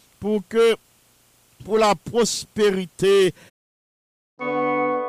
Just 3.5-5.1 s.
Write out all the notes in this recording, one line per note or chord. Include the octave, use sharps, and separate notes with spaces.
D3 B3 C#6